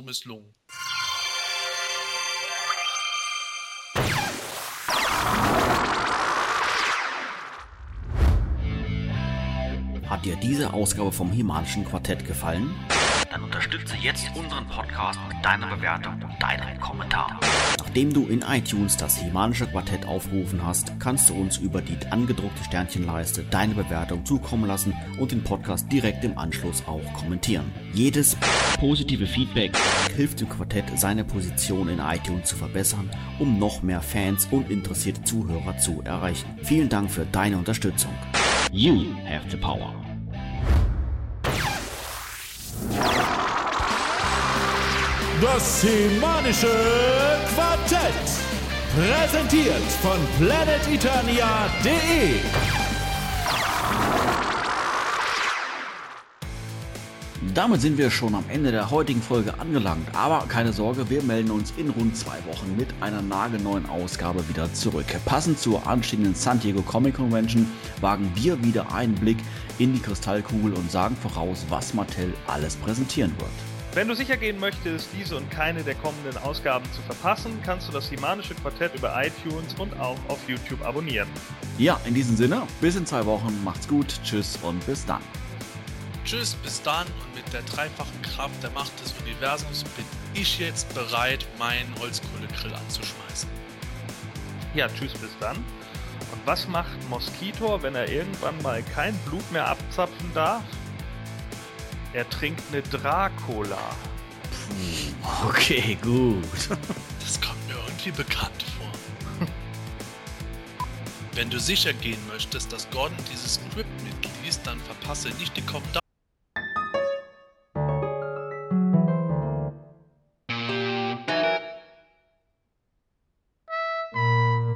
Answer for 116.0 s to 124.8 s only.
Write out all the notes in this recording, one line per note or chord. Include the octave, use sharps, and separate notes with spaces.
A6
D#6
C#5
D2
C#5
G#4
F6
E6
B6
F#3
E3
C5
D2
A#3
A#2
G4
E3 F#3 D#4
A#4
E5
A#2 B5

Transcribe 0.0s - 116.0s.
misslungen. Hat dir diese Ausgabe vom Himalischen Quartett gefallen? Dann unterstütze jetzt unseren Podcast mit deiner Bewertung und deinem Kommentar. Nachdem du in iTunes das Himanische Quartett aufgerufen hast, kannst du uns über die angedruckte Sternchenleiste deine Bewertung zukommen lassen und den Podcast direkt im Anschluss auch kommentieren. Jedes positive Feedback hilft dem Quartett, seine Position in iTunes zu verbessern, um noch mehr Fans und interessierte Zuhörer zu erreichen. Vielen Dank für deine Unterstützung. You have the power. Das Semanische Quartett. Präsentiert von planeteternia.de. Damit sind wir schon am Ende der heutigen Folge angelangt. Aber keine Sorge, wir melden uns in rund zwei Wochen mit einer nagelneuen Ausgabe wieder zurück. Passend zur anstehenden San Diego Comic Convention wagen wir wieder einen Blick in die Kristallkugel und sagen voraus, was Mattel alles präsentieren wird. Wenn du sicher gehen möchtest, diese und keine der kommenden Ausgaben zu verpassen, kannst du das Himanische Quartett über iTunes und auch auf YouTube abonnieren. Ja, in diesem Sinne, bis in zwei Wochen, macht's gut, tschüss und bis dann. Tschüss, bis dann der dreifachen Kraft der Macht des Universums bin ich jetzt bereit, meinen Holzkohlegrill anzuschmeißen. Ja, tschüss, bis dann. Und was macht Moskitor, wenn er irgendwann mal kein Blut mehr abzapfen darf? Er trinkt eine Dracula. Okay, gut. Das kommt mir irgendwie bekannt vor. Wenn du sicher gehen möchtest, dass Gordon dieses Skript mitliest, dann verpasse nicht die kommende